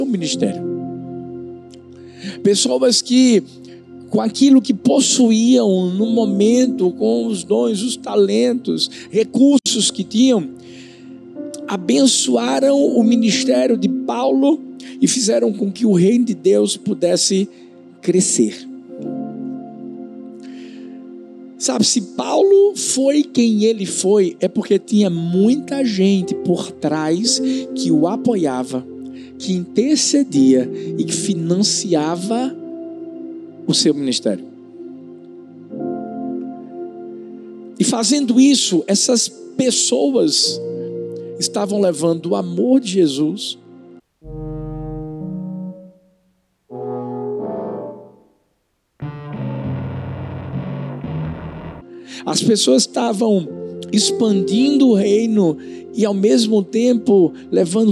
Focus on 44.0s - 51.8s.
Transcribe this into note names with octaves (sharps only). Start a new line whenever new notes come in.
F1 D#3
F#3
B2 G#4
G#2 B2 E3 G3 A3 D4
D3
C3 G#3
C#2 F#2 C3
C#3 F#3 G#3 B3
F2 D#3 B3
D#1 E2